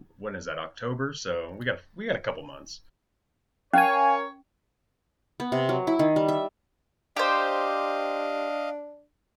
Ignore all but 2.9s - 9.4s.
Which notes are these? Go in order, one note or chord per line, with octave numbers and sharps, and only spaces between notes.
C#4 A#4 C#5 F5 G#5
B3
C3
F#3
E4
D#3
G3
E5
D4 G4 C5 D#5 F5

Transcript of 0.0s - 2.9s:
When is that? October. So we got we got a couple months.